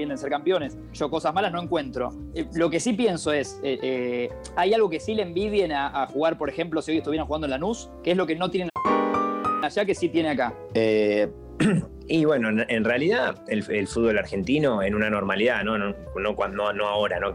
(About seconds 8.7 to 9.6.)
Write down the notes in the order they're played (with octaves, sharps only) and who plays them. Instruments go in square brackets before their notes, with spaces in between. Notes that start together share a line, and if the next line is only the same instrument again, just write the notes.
[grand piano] C6
[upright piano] G#3 B3 D4 G4 A#4 [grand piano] C#6
[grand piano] D6
D#6